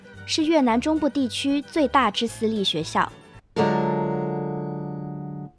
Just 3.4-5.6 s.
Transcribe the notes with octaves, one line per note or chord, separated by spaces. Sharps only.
D3 F#3 G#3 F4 A4 A#4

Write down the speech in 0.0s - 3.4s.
是越南中部地区最大之私立学校，